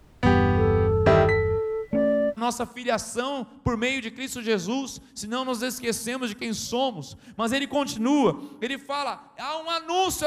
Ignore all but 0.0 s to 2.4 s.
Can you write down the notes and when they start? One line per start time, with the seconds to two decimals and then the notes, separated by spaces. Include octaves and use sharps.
0.23 G1 E2 G2 B3 G4
0.57 A4
1.06 D#3 G3 E4
1.29 B6
1.93 A3 C#4 D5